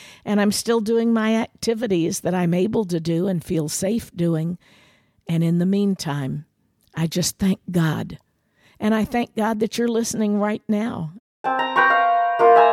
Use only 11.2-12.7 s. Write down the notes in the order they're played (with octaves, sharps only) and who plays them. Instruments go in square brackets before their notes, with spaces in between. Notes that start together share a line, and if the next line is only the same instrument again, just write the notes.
[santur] C4 A5
A#5
B4 G5 A#5 C#6
F5
A#3 F4 A#4
E5 G#5 A#5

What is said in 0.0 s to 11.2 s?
And I'm still doing my activities that I'm able to do and feel safe doing. And in the meantime, I just thank God and I thank God that you're listening right now.